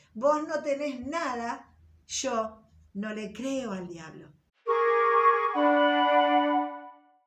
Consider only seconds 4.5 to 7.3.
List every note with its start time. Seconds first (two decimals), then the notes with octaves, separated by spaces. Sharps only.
4.66 G#4 A#4 C#6 D6
5.54 D4 F#5 B5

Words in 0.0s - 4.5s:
vos no tenés nada, yo no le creo al diablo,